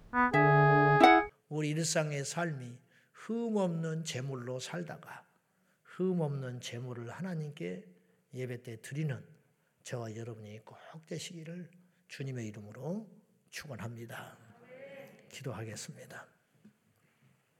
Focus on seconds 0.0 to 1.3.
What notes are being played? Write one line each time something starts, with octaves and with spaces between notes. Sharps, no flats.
B3
D3 G#4 E5
E4 F#5